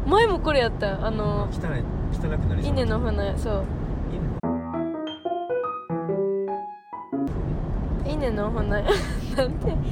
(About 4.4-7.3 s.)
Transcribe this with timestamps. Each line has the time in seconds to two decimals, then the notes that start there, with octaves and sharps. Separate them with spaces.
4.43 E2
4.73 E4
4.94 D#4
5.07 G7
5.25 F4
5.50 B4
5.63 D#6
5.90 E3
6.09 G3
6.48 G#5
6.93 B5
7.12 C#3